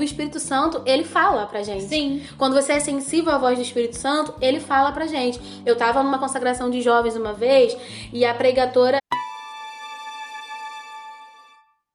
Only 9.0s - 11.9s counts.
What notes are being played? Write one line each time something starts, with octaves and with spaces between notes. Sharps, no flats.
A5 B5 D6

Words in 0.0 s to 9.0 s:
Espírito Santo, ele fala pra gente. Sim. Quando você é sensível à voz do Espírito Santo, ele fala pra gente. Eu tava numa consagração de jovens uma vez e a pregadora,